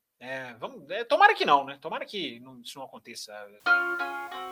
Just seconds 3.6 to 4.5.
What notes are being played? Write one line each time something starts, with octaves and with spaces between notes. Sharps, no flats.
C#4 F4 F6
C#4 F4 G#4
C4 F#4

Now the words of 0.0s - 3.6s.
É, vamos, é, tomara que não, né? Tomara que não, isso não aconteça.